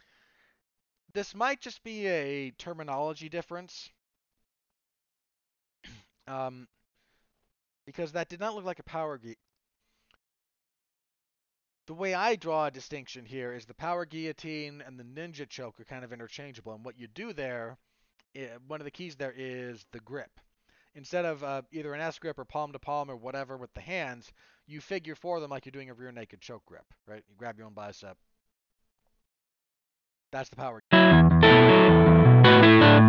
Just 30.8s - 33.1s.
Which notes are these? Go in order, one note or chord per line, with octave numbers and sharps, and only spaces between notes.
F#3 E4
E2
E2
E4 A4
B2
F#3
E2
E2
B2
A2 F#4 B4
A3 E4
A2 D4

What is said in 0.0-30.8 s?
This might just be a terminology difference. um, because that did not look like a power guillotine. The way I draw a distinction here is the power guillotine and the ninja choke are kind of interchangeable. And what you do there, eh, one of the keys there is the grip instead of uh, either an S grip or palm to palm or whatever with the hands, you figure for them like you're doing a rear naked choke grip, right? You grab your own bicep. That's the power